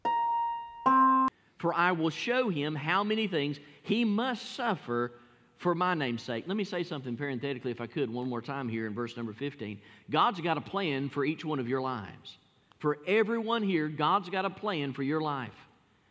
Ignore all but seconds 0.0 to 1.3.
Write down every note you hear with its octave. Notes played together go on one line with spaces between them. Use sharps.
A#5
C4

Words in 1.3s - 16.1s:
For I will show him how many things he must suffer for my name's sake. Let me say something parenthetically, if I could, one more time here in verse number 15. God's got a plan for each one of your lives. For everyone here, God's got a plan for your life.